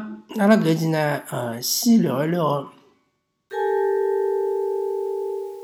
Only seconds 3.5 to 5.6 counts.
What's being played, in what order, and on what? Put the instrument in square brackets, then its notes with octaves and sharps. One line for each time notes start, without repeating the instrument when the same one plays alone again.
[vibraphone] G4 A4 A#4 G#5 A5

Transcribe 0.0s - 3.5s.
阿拉搿一期呢呃先聊一聊。